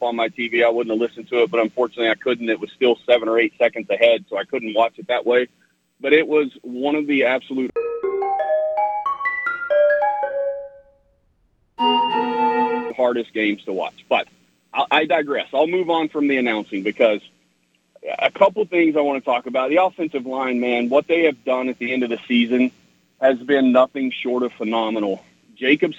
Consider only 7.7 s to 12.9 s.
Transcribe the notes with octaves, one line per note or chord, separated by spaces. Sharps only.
A#4
G4
G5
D#5
G#5
C#6
B6
F6
D5
G#6
G#5
C#5
B3 G#4 A#5
B3 A#4 A5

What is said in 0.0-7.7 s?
on my TV, I wouldn't have listened to it. But unfortunately, I couldn't. It was still seven or eight seconds ahead, so I couldn't watch it that way. But it was one of the absolute